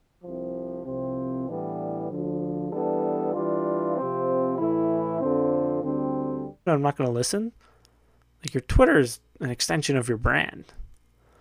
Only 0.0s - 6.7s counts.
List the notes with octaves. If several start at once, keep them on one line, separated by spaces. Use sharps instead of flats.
C2 C3 F3
C2 C3 F3 C4
A2 E3 G3 B3 D4
D2 D3 F3
E3 G3 B3 D4 A4
E3 G3 D4 F4
C3 F3 C4
A2 E3 A3 E4
F2 D3 F3 C4
D2 D3 G3 C4